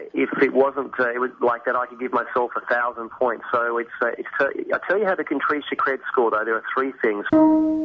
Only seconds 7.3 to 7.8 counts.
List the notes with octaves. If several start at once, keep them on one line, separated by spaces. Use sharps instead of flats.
D#4